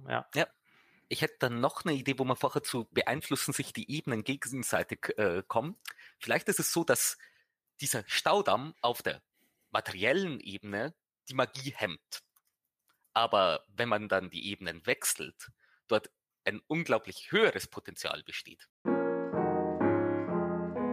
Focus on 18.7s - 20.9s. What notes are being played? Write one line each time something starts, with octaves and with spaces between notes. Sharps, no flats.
F3 A#3 C#4
F2 D#3 G#3 D#4 F#4
G#2 F3 G#3 C#4 F4
F2 F3 G#3
G#3 B3